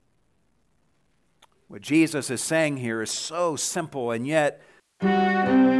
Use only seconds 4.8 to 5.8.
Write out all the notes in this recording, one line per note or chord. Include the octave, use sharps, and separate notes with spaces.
G3 F#4
C3 C4